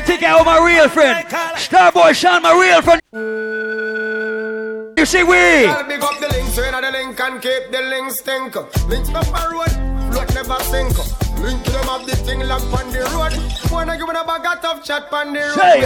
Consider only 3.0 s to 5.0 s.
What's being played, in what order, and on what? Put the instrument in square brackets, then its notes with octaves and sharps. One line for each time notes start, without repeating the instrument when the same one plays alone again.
[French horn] A3 [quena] F#6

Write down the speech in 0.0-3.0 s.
TK, oh, my real friend. Starboy Sean, my real friend.